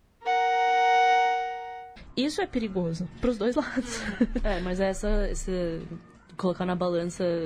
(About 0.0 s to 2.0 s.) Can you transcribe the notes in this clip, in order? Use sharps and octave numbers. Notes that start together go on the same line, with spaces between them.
A#4 F#5 A#5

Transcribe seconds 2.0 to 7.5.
isso é perigoso para os dois lados. É, mas essa, essa colocar na balança